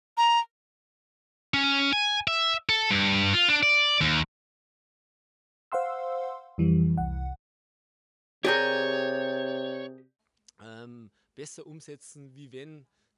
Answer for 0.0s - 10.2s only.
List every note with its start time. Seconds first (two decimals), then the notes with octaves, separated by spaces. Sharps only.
0.17 A#5
1.54 C#4
1.93 G#5
2.27 E5
2.69 A4
2.91 G2
3.33 F4
3.49 D4
3.63 D5
4.01 D#2
5.72 C5 F5 F#5 C6 E6
6.58 F2 E3 G3
6.98 C2 F#5
8.45 C3 G4 G#4 A#4 C#5 D5 G6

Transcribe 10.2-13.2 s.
ähm, besser umsetzen, wie wenn